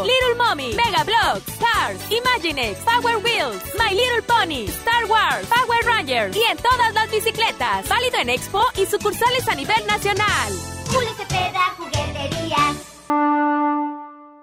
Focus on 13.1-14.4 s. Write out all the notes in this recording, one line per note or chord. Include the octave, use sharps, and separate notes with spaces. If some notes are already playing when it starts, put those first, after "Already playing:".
Already playing: D4